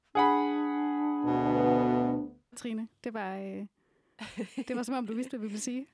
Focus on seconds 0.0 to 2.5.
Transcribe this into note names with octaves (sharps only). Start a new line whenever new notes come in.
D4 G#4 F#5 B5
D2 B2 B3